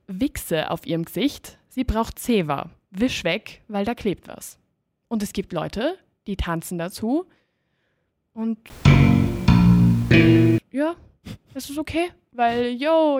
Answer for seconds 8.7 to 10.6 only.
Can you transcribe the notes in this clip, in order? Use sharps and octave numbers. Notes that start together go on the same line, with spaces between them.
F#1 A#2
A#1
A#2 E3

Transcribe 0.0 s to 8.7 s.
Wichse auf ihrem Gesicht, sie braucht Zewa, wisch weg, weil da klebt was. Und es gibt Leute, die tanzen dazu und